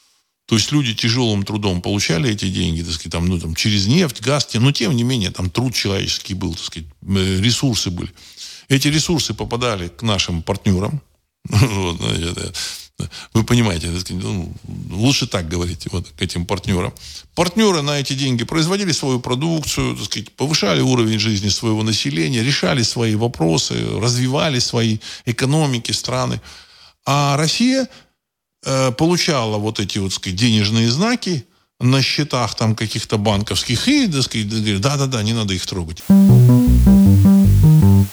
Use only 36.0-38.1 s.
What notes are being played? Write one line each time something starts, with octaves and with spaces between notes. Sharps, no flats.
G3
B2
B3
B1
G3
G2
G3
G1
D#3
G2